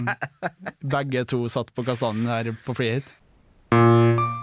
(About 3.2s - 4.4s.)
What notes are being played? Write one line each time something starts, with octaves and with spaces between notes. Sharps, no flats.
A#2
D6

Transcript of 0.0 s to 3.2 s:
begge to satt på kastanjen der på freehit.